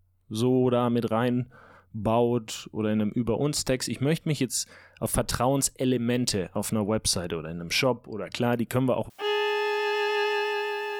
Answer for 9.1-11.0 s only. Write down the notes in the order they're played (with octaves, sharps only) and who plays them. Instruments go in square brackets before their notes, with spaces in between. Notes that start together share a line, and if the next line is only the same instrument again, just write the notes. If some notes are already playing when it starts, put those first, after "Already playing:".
[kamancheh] G#4 A5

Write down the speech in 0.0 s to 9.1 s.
so da mit reinbaut oder in einem Über uns Text. Ich möchte mich jetzt auf Vertrauenselemente auf einer Webseite oder in einem Shop oder klar, die können wir auch